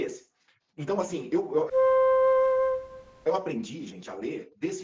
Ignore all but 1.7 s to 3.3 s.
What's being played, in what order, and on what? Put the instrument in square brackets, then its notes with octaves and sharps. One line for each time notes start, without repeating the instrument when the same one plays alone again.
[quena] C5